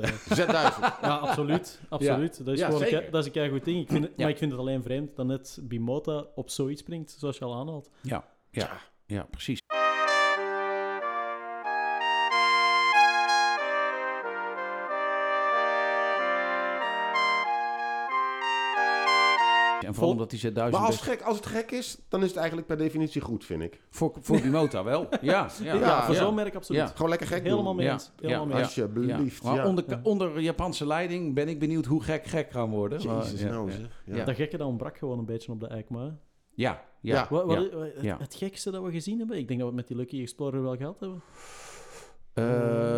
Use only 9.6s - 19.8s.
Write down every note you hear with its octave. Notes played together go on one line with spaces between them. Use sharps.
C4 D#4 G4 D#5
D5
G3 D4 G4
D5
A#3 F4 D5
A#3 D#4 G4 G#5
A#5
A#3 F4 C6
A#3 F4 G#5
G#5
C4 D#4 G4 D5
C5
G3 D4 F4 A#4
C5
C4 D#4 G4 D5
A#3 D#4 G4
G3 C4 F4
G3 A#3 D#4 A#5
C6
A#3 F4 G#5
G#5
C4 G4 C6
A#5
A#3 D4 G4 G#5
C6
A#3 F4 A#5